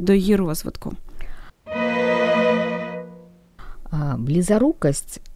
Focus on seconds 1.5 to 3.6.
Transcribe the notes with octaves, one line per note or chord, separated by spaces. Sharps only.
F3 A#3 B4 D#5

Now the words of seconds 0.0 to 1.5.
до її розвитку?